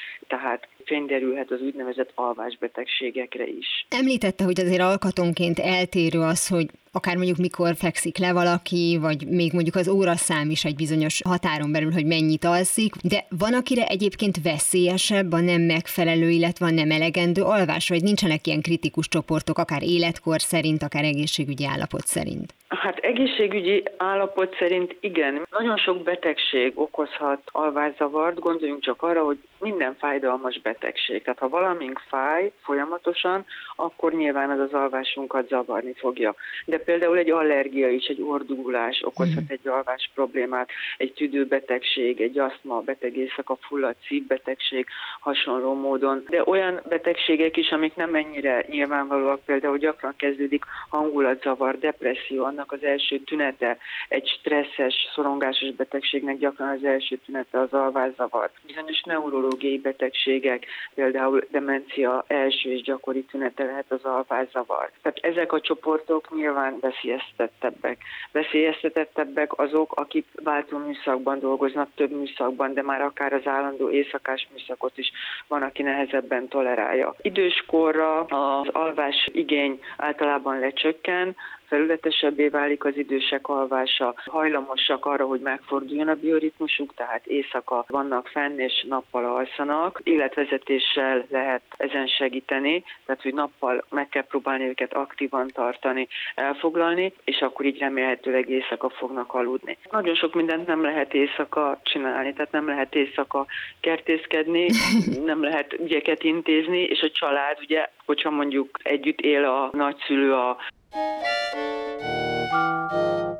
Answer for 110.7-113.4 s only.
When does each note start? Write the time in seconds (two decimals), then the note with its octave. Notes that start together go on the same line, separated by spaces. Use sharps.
110.93 D#4 G#5
111.22 D5 F5 F6 B6
111.55 D4 A4 C#5
112.01 D#2 A#2 D#3 F#5
112.51 E3 G5 D6 F6
112.91 G#2 D#3 F3 D#5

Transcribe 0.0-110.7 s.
tehát fényderülhet az úgynevezett alvásbetegségekre is. Említette, hogy azért alkatonként eltérő az, hogy akár mondjuk mikor fekszik le valaki, vagy még mondjuk az óraszám is egy bizonyos határon belül, hogy mennyit alszik, de van, akire egyébként veszélyesebb a nem megfelelő, illetve a nem elegendő alvás, vagy nincsenek ilyen kritikus csoportok, akár életkor szerint, akár egészségügyi állapot szerint? Hát egészségügyi állapot szerint igen. Nagyon sok betegség okozhat alvászavart, gondoljunk csak arra, hogy minden fájdalmas betegség. Tehát ha valamink fáj folyamatosan, akkor nyilván az az alvásunkat zavarni fogja. De például egy allergia is, egy ordulás okozhat egy alvás problémát, egy tüdőbetegség, egy aszma, beteg éjszaka fulladt szívbetegség hasonló módon. De olyan betegségek is, amik nem ennyire nyilvánvalóak, például gyakran kezdődik hangulatzavar, depresszió, annak az első tünete, egy stresszes, szorongásos betegségnek gyakran az első tünete az alvászavar. Bizonyos neurológiai betegségek, például demencia első és gyakori tünete lehet az alvászavar. Tehát ezek a csoportok nyilván veszélyeztettebbek. Veszélyeztetettebbek azok, akik váltó műszakban dolgoznak, több műszakban, de már akár az állandó éjszakás műszakot is van, aki nehezebben tolerálja. Időskorra az alvás igény általában lecsökken, felületesebbé válik az idősek alvása, hajlamosak arra, hogy megforduljon a bioritmusuk, tehát éjszaka vannak fenn és nappal alszanak. Életvezetéssel lehet ezen segíteni, tehát hogy nappal meg kell próbálni őket aktívan tartani, elfoglalni, és akkor így remélhetőleg éjszaka fognak aludni. Nagyon sok mindent nem lehet éjszaka csinálni, tehát nem lehet éjszaka kertészkedni, nem lehet ügyeket intézni, és a család, ugye, hogyha mondjuk együtt él a nagyszülő a